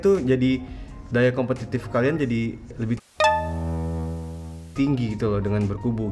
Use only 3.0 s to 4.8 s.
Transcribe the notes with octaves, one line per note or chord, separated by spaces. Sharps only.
E2 D#5 A5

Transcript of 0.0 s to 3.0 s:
itu jadi daya kompetitif kalian jadi lebih